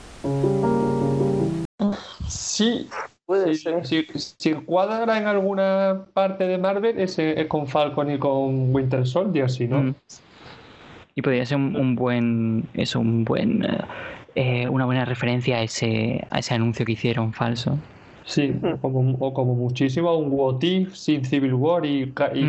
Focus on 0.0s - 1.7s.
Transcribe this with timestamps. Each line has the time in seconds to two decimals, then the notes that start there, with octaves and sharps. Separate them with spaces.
0.24 C#3
0.43 G3
0.63 A#3
0.82 C#3
1.01 C#3
1.20 G3
1.40 E3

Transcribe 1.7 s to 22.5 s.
Sí, Puede ser. si, si cuadra en alguna parte de Marvel, ese es con Falcon y con Winter Soldier, si no. Mm. Y podría ser un, un buen, eso, un buen, eh, eh, una buena referencia a ese, a ese anuncio que hicieron falso. Sí, como, o como muchísimo un What If sin Civil War y, ca- y Mm.